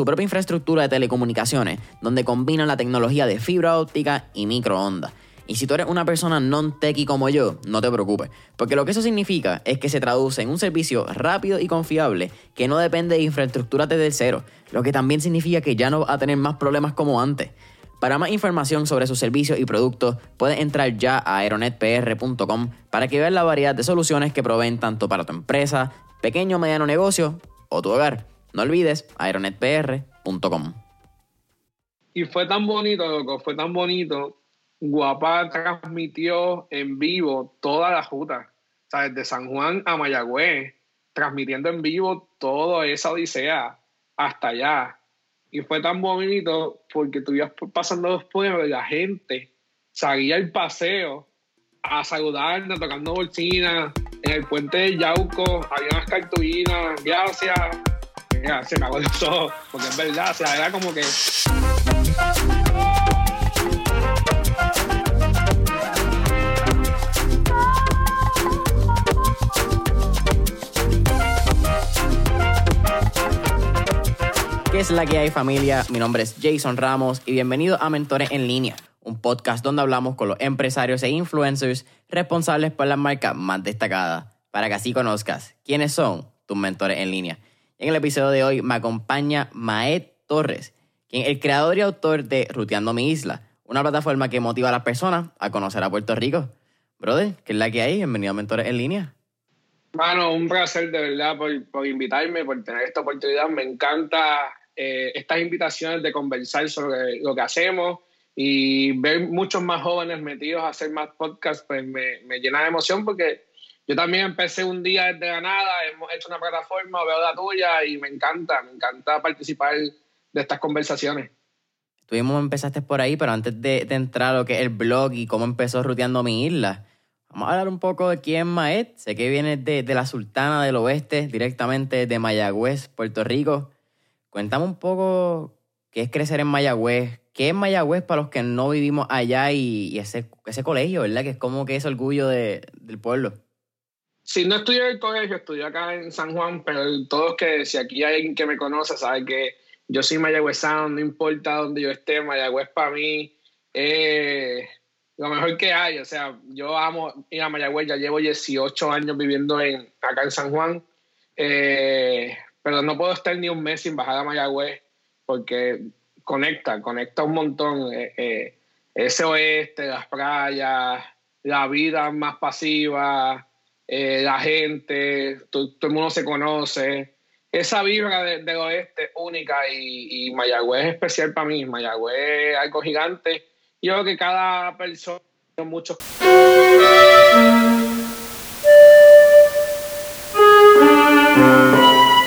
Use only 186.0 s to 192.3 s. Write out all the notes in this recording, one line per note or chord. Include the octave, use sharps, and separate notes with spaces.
F#4 C5
D5 E5
A#3
D5
G#4
D4
C3
B5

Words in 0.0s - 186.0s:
propia infraestructura de telecomunicaciones, donde combinan la tecnología de fibra óptica y microondas. Y si tú eres una persona non-techie como yo, no te preocupes, porque lo que eso significa es que se traduce en un servicio rápido y confiable que no depende de infraestructura desde cero, lo que también significa que ya no va a tener más problemas como antes. Para más información sobre sus servicios y productos, puedes entrar ya a aeronetpr.com para que veas la variedad de soluciones que proveen tanto para tu empresa, pequeño o mediano negocio o tu hogar. No olvides aeronetpr.com. Y fue tan bonito, loco, fue tan bonito Guapa transmitió en vivo toda la ruta, o sea, desde San Juan a Mayagüez, transmitiendo en vivo toda esa odisea hasta allá. Y fue tan bonito porque tú pasando los pueblos y la gente salía el paseo a saludarnos, tocando bolsinas. En el puente de Yauco había unas cartulinas, gracias. Mira, se me ojos, porque es verdad, o sea, era como que. ¿Qué es la que hay familia? Mi nombre es Jason Ramos y bienvenido a Mentores en línea, un podcast donde hablamos con los empresarios e influencers responsables por las marcas más destacadas, para que así conozcas quiénes son tus mentores en línea. En el episodio de hoy me acompaña Maed Torres, quien es el creador y autor de Ruteando mi Isla, una plataforma que motiva a las personas a conocer a Puerto Rico. Brother, ¿qué es la que hay? Bienvenido a Mentores en línea. Mano, un placer de verdad por, por invitarme, por tener esta oportunidad. Me encanta eh, estas invitaciones de conversar sobre lo que hacemos y ver muchos más jóvenes metidos a hacer más podcasts, pues me, llena de emoción porque yo también empecé un día desde la nada, hemos hecho una plataforma, veo la tuya y me encanta, me encanta participar de estas conversaciones. Tú mismo empezaste por ahí, pero antes de, entrar a lo que el blog y cómo empezó ruteando mi isla, vamos a hablar un poco de quién es. Sé que viene de, de la Sultana del Oeste, directamente de Mayagüez, Puerto Rico. Cuéntame un poco qué es crecer en Mayagüez, qué es Mayagüez para los que no vivimos allá y, ese, ese colegio, ¿verdad? Que es como que es orgullo de, del pueblo. Sí, no estudié en el colegio, estudié acá en San Juan, pero todos que si aquí hay alguien que me conoce sabe que yo soy mayagüezano, no importa dónde yo esté, Mayagüez para mí es lo mejor que hay. O sea, yo amo ir a Mayagüez, ya llevo 18 años viviendo en, acá en San Juan. Eh, pero no puedo estar ni un mes sin bajar a Mayagüez porque conecta, conecta un montón. Eh, eh, ese oeste, las playas, la vida más pasiva, eh, la gente, todo, todo, el mundo se conoce. Esa vibra de, del oeste única y, y, Mayagüez es especial para mí. Mayagüez es algo gigante. Yo creo que cada persona muchos